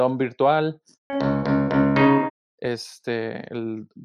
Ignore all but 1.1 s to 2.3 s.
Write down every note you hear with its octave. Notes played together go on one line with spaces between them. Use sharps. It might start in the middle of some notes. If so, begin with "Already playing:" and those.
Already playing: C#4
C#2
C#2
C#2
C#3 D#4